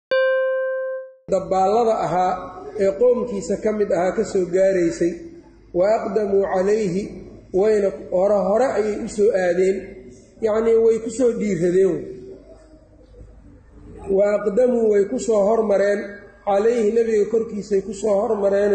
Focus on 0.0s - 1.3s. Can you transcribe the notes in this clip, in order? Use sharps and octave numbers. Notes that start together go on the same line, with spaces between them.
C5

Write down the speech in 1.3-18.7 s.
dabaallada ahaa ee qowmkiisa ka mid ahaa ka soo gaaraysay. Wa aqdamuu calayhi wayna hore hore ayay u soo aadeen yacnii way ku soo dhiiradeen. Wa aqdamuu way ku soo hormareen calayhi nebiga korkiisay ku soo hormareen